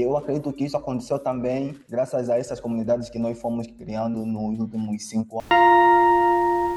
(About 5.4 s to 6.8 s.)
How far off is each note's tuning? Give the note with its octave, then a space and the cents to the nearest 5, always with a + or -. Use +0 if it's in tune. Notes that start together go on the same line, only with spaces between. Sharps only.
F4 +0 F5 -5 A#5 +0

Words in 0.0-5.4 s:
eu acredito que isso aconteceu também graças a essas comunidades que nós fomos criando nos últimos cinco